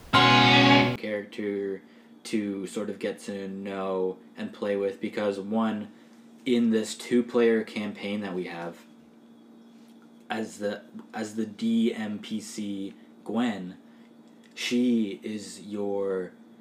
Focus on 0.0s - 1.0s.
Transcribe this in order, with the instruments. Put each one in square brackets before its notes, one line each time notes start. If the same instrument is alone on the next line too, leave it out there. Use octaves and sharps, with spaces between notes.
[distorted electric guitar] C#2 F#5 [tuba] B2 [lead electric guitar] C#4 [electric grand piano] C6 F6